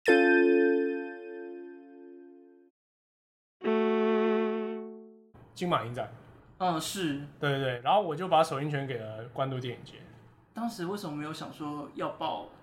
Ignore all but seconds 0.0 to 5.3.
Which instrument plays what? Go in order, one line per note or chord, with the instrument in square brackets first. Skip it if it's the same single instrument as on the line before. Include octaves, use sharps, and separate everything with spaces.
[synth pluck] C#4 F4 A4 G6 A6 D#7
[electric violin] A3 F#4